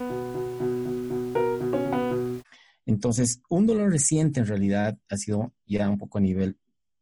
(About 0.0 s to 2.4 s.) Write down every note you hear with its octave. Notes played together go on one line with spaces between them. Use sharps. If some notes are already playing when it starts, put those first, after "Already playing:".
Already playing: B3
B2
B2
B2
B2
B2
B2 A#4
B2
C#4
B2
B3
B2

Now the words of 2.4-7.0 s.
Entonces, un dolor reciente en realidad ha sido ya un poco a nivel